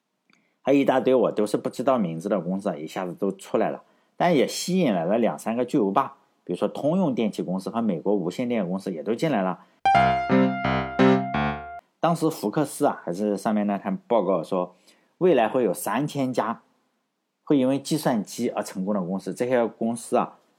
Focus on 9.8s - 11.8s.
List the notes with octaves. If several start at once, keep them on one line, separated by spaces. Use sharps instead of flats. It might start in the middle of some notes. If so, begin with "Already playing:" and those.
G5
C2 F5
C3 G3 C4
C2
C3 G3 C4
D2